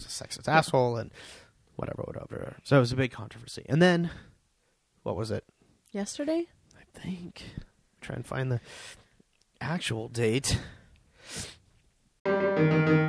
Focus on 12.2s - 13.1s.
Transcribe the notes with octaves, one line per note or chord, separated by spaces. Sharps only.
G3
G3
D#3
D#3
D#3